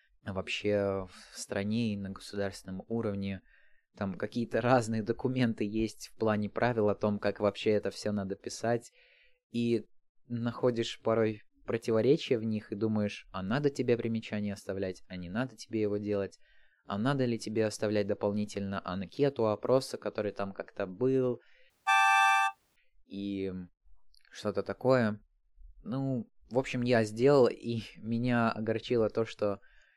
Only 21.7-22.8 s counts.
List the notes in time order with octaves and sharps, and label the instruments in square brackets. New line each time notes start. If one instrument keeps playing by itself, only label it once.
[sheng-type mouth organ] G5 A5 D6